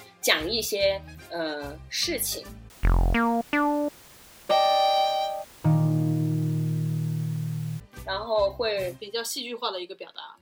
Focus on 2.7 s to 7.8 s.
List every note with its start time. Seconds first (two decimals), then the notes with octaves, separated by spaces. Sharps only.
2.83 F1
3.14 A#3
3.53 D4
4.49 D5 D#5 G5 A5
5.64 A#2 D#3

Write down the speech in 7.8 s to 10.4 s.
然后会比较戏剧化的一个表达。